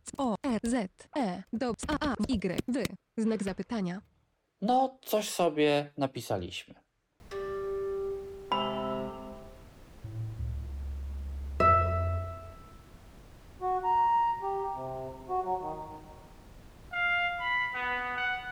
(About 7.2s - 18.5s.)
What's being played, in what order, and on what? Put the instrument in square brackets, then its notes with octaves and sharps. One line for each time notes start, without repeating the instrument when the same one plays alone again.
[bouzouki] G3
[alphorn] C3 [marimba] G#3 [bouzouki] A4 [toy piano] B5
[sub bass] A2
C#2
[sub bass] F2 [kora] E5
[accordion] F#4
A#5
G4
C3
F#4
F#3
D#3
[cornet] F5
B5
B3
F#5